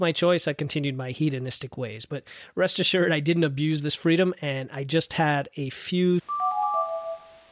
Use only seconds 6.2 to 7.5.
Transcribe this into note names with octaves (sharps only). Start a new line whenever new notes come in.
D6
F#5
G#5
D6
E5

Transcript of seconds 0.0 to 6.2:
my choice, I continued my hedonistic ways. But rest assured, I didn't abuse this freedom, and I just had a few